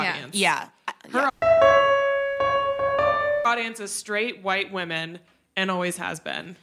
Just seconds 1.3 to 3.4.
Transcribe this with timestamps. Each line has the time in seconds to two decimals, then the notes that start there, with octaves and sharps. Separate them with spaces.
1.42 E5
1.61 C#5
2.40 C#5
2.79 C#5
2.99 D5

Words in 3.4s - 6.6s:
audience is straight white women and always has been.